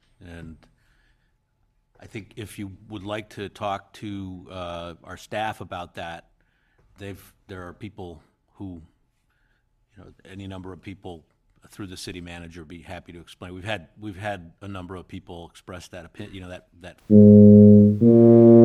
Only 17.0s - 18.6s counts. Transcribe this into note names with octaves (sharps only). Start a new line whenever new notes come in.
G#2
A#2